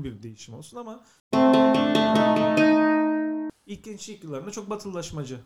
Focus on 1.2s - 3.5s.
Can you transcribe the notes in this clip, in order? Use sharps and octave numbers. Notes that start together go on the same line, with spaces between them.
A3 C4
A3
A3 D4
A3
A3 D#4
A3
D#4